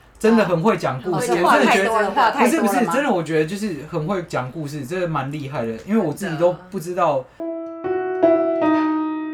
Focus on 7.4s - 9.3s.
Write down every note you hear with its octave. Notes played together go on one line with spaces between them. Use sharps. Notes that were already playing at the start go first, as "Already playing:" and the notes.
Already playing: E4
F#4
E4
D#4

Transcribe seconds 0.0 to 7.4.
真的很会讲故事，我真的觉得不是不是，真的我觉得就是很会讲故事，真的蛮厉害的，因为我自己都不知道